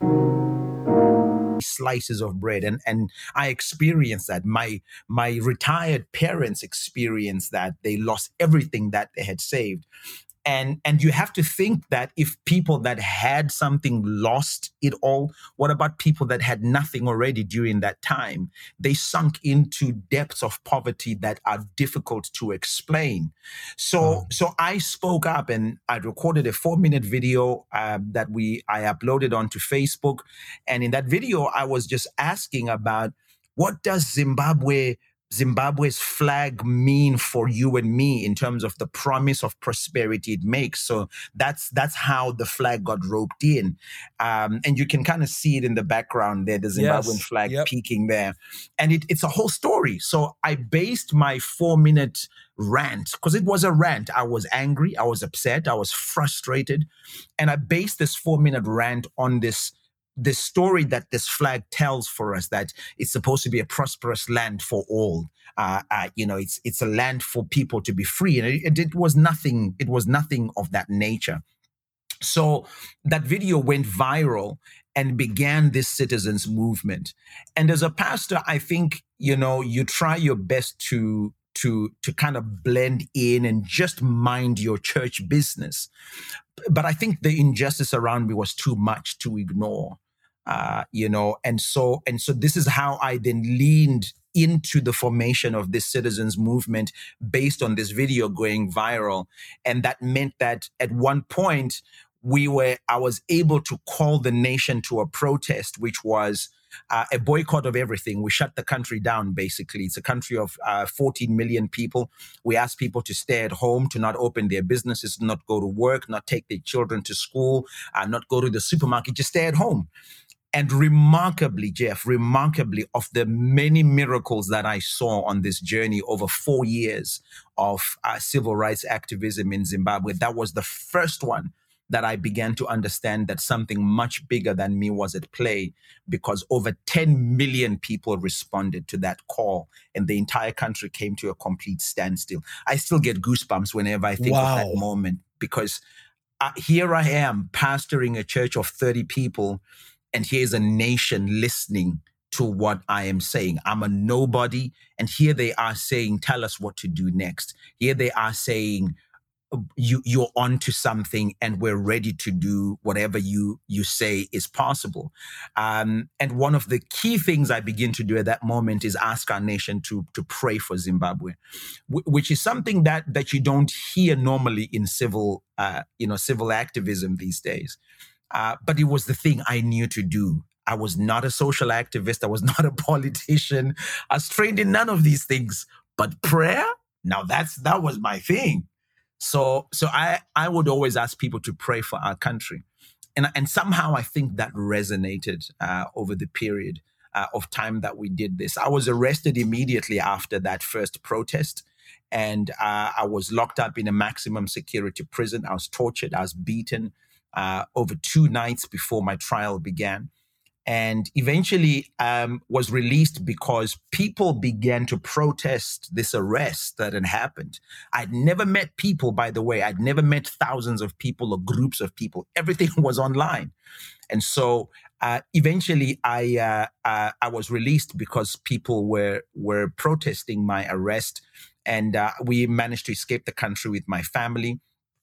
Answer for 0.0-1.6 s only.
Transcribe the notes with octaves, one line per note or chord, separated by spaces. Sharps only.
C3 D#3 F#3
A2 F#3 A#3 D#4 A#4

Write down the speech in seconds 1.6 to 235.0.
slices of bread. And, and I experienced that. My, my retired parents experienced that. They lost everything that they had saved and and you have to think that if people that had something lost it all what about people that had nothing already during that time? They sunk into depths of poverty that are difficult to explain. So oh. so i spoke up and i recorded a four minute video uh, that we i uploaded onto facebook. And in that video i was just asking about what does zimbabwe Zimbabwe's flag mean for you and me in terms of the promise of prosperity it makes? So that's that's how the flag got roped in, um, and you can kind of see it in the background there, the Zimbabwean yes. flag yep. peeking there, and it, it's a whole story. So I based my four minute rant because it was a rant. I was angry, I was upset, I was frustrated, and I based this four minute rant on this the story that this flag tells for us that it's supposed to be a prosperous land for all. Uh, uh, you know, it's it's a land for people to be free, and it, it was nothing. It was nothing of that nature. So that video went viral and began this citizens movement. And as a pastor, I think you know you try your best to to to kind of blend in and just mind your church business. But I think the injustice around me was too much to ignore uh, you know, and so and so this is how I then leaned into the formation of this citizens movement based on this video going viral, and that meant that at one point we were I was able to call the nation to a protest, which was uh, a boycott of everything. We shut the country down, basically. It's a country of uh, 14 million people. We asked people to stay at home, to not open their businesses, not go to work, not take their children to school, uh, not go to the supermarket, just stay at home. And remarkably, Jeff, remarkably, of the many miracles that I saw on this journey over four years of uh, civil rights activism in Zimbabwe, that was the first one that I began to understand that something much bigger than me was at play because over 10 million people responded to that call and the entire country came to a complete standstill. I still get goosebumps whenever I think wow. of that moment because uh, here I am pastoring a church of 30 people and here's a nation listening to what I am saying. I'm a nobody. And here they are saying, tell us what to do next. Here they are saying, you you're onto something and we're ready to do whatever you you say is possible um, and one of the key things i begin to do at that moment is ask our nation to to pray for zimbabwe w- which is something that that you don't hear normally in civil uh, you know civil activism these days uh, but it was the thing I knew to do. I was not a social activist. I was not a politician. I was trained in none of these things. But prayer, now that's that was my thing. So so I I would always ask people to pray for our country, and and somehow I think that resonated uh, over the period uh, of time that we did this. I was arrested immediately after that first protest and uh, I was locked up in a maximum security prison. I was tortured. I was beaten uh, over two nights before my trial began. and eventually um, was released because people began to protest this arrest that had happened. I'd never met people, by the way, I'd never met thousands of people or groups of people. Everything was online. And so uh, eventually I, uh, uh, I was released because people were, were protesting my arrest. And uh, we managed to escape the country with my family